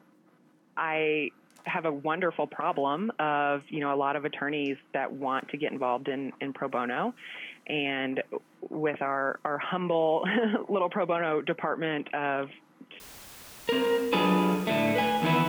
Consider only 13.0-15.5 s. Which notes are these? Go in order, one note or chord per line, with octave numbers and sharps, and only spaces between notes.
C4 A#4
F#3 D4 F4 G#4 A4 B4
A2 D3 A3
B4 G#5
E2 D#3 E3 B3 E4